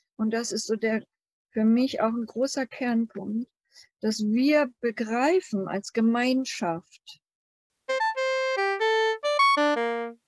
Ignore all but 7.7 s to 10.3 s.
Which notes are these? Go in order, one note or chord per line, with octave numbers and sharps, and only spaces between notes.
C5
A5
C5
G4
A4
D5
C#6
D4
A#3